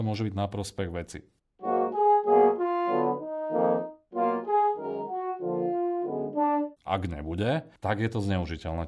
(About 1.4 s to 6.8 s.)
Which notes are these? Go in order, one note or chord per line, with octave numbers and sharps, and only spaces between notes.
G#2 F#3 A#3 F#4
G#4
B2 F#3 A#3 G#4
F4
D3 F#3 B3
D#4
F2 D#3 A#3
B2 F#3 A#3 F4
G#4
F#2 D#3 G#3 A#4
F#4
D3 F3 A#3 F4
F#2 D3 G#3 B3
D4